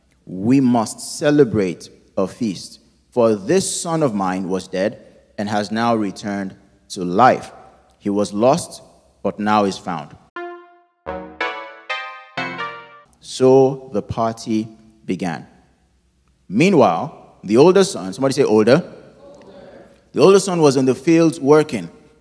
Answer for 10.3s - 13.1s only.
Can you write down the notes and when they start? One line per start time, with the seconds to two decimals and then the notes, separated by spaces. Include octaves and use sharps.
10.36 F4
11.06 D#2 F#3
11.40 E4 A4 B4 C#5 D5 F#5
11.90 C5 D#5 G5 A5 C6
12.37 C2 F3 E4 F#4 C5 C#7
12.58 A#4 D5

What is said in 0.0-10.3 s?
We must celebrate a feast. For this son of mine was dead and has now returned to life. He was lost, but now is found.